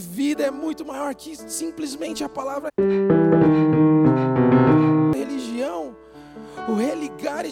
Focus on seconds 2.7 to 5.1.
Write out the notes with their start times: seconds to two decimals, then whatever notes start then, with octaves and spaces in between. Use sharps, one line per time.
2.78 G3
3.10 E3
3.32 E3
3.41 D#3
3.73 D#3
4.05 C3
4.36 B2
4.52 C3
4.67 D#3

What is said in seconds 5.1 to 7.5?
religião. O religare